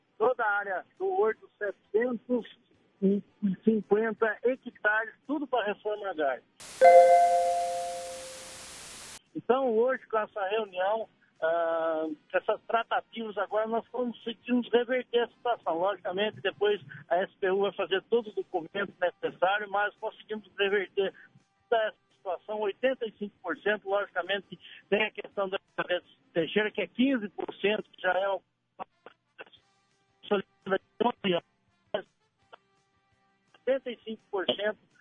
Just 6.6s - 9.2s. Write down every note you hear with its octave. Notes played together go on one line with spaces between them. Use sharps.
C5 F5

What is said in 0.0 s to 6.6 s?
toda a área do horto 750 hectares, tudo para reforma agrária.